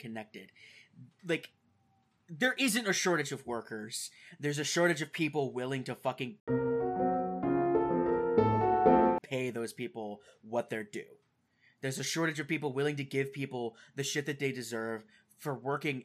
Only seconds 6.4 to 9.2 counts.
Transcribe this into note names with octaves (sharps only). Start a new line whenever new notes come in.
C3 A#4
F#4
F#3 C4
C#3 F4
A4
F3 C4
A#4
A2 A4
F#4
F3 A3 C4 A4